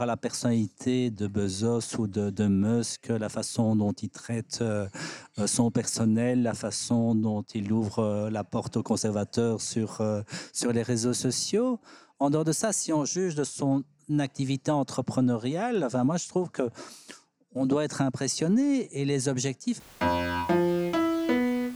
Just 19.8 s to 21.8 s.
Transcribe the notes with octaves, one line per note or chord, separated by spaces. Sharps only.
F2
F3
E4
B3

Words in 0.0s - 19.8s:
la personnalité de Bezos ou de, Musk, la façon dont il traite euh, son personnel, la façon dont il ouvre euh, la porte aux conservateurs sur, euh, sur les réseaux sociaux. En dehors de ça, si on juge de son activité entrepreneuriale, enfin, moi, je trouve que on doit être impressionné et les objectifs,